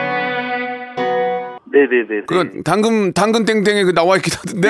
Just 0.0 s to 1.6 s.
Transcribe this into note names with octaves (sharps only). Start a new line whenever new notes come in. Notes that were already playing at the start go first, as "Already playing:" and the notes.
Already playing: D3 F#3 B3 C#4 C#5
F#3 B3 F#4 B4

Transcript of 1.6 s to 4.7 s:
네네네. 그건 당근, 당근 땡땡에 그 나와 있긴 한데.